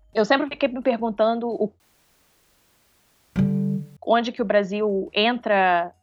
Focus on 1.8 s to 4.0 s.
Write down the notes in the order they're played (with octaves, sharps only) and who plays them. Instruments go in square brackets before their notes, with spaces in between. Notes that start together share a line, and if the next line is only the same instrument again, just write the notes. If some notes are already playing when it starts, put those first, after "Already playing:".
[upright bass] D3 G3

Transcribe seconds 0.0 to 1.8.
eu sempre fiquei me perguntando o,